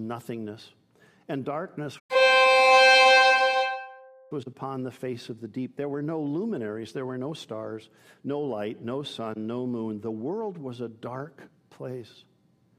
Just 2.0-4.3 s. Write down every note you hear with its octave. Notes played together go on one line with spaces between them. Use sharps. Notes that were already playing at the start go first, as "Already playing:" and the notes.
C5 G5